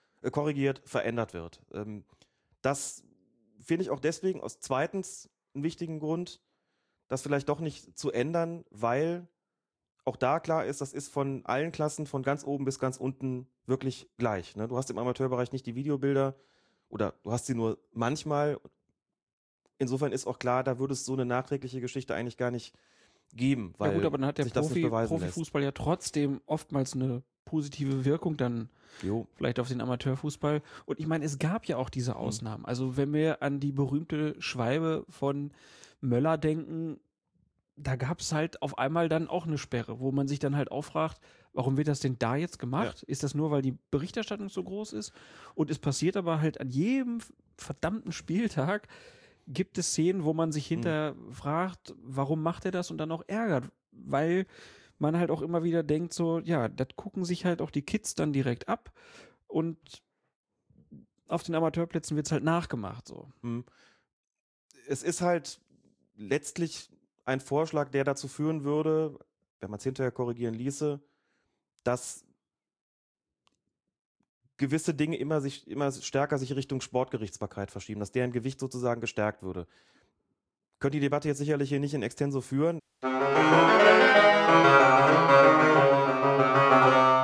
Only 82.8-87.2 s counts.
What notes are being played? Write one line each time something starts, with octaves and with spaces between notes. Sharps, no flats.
C3
C#3
C3 D#3
C#3 E3
F#3 A3
G#3
F#3 A3
G#3 C4
E3 G#3
E3 G#3
C#3 E3
C#3
C3
C#3
D#3
C#3 E3
C#3
C3 D#3
C3 D#3
C#3
C#3
C3
C#3
C3
C#3
C3
C#3
C3